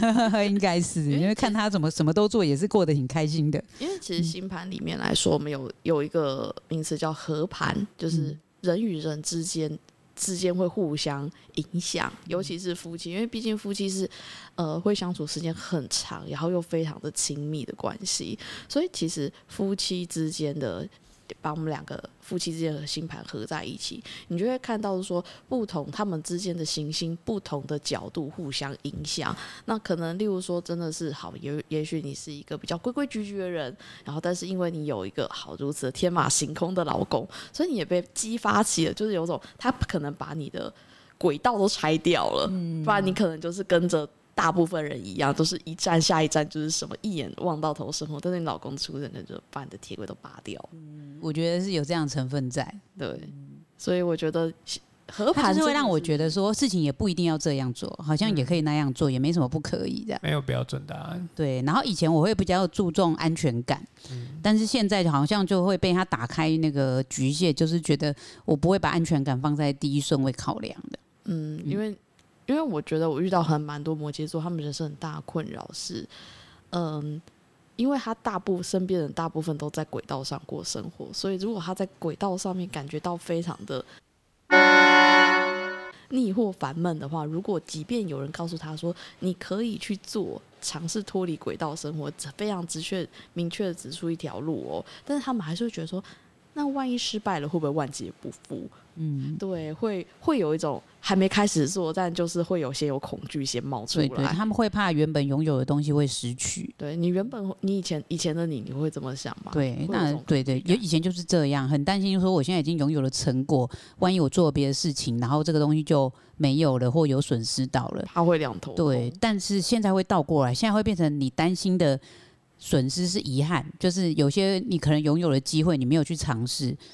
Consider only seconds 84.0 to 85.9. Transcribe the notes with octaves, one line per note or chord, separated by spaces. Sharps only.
F#3 G3 D4 F4 F#4